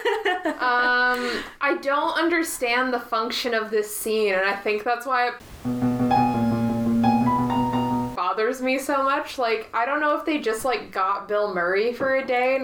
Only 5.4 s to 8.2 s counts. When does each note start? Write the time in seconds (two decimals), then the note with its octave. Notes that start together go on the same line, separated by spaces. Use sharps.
5.65 B2
5.82 B2
5.99 B2
6.11 G#5
6.16 B2
6.34 A#2
6.51 A#2
6.69 A#2
6.86 A#2
7.03 B2 G#5
7.21 B2
7.26 B5
7.38 B2
7.50 A#5
7.56 B2
7.73 B2 A#5
7.90 B2